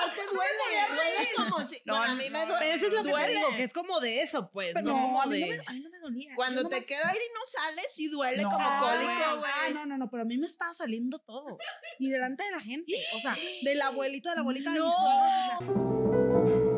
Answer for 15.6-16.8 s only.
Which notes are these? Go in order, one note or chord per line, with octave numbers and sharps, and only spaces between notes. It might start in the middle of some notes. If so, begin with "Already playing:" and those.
Already playing: B2
G4
C2
A4
C2
B4
B4
B1 A4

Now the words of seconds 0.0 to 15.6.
Aparte duele, duele como si. No, bueno, a mí me no, duele. pero eso es lo que digo, que es como de eso, pues. Pero no, no, a mí no, me, a mí no me dolía. Cuando te queda aire y no sales, sí duele No, como Ah, ah, no, no, no, pero a mí me estaba saliendo todo. Y delante de la gente. O sea, del abuelito, de la abuelita de mis suegros.